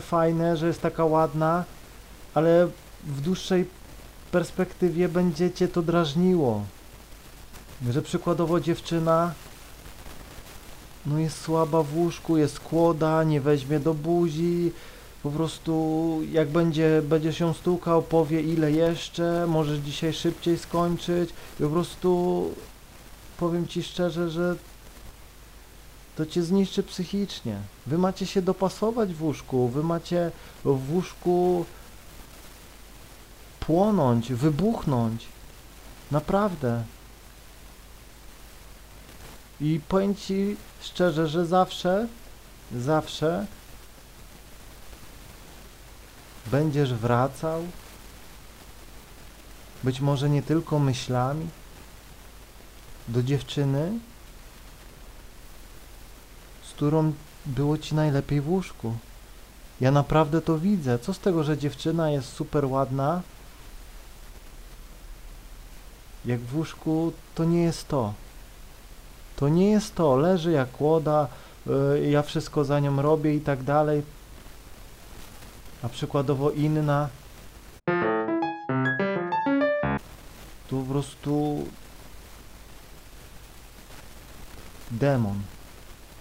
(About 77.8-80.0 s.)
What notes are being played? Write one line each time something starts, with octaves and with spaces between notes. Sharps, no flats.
F3
A2
E4
G#5
C3
G#6
G3
F3
A5
C#4
D5
C#2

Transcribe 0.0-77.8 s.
fajne, że jest taka ładna, ale w dłuższej perspektywie będzie cię to drażniło. Że przykładowo dziewczyna no jest słaba w łóżku, jest kłoda, nie weźmie do buzi, po prostu jak będzie, będzie się stukał, powie ile jeszcze, możesz dzisiaj szybciej skończyć i po prostu powiem ci szczerze, że to cię zniszczy psychicznie. Wy macie się dopasować w łóżku, wy macie w łóżku płonąć, wybuchnąć. Naprawdę. I powiem ci szczerze, że zawsze, zawsze będziesz wracał, być może nie tylko myślami, do dziewczyny, z którą było ci najlepiej w łóżku. Ja naprawdę to widzę. Co z tego, że dziewczyna jest super ładna, jak w łóżku to nie jest to. To nie jest to. Leży jak łoda, yy, ja wszystko za nią robię i tak dalej. A przykładowo inna,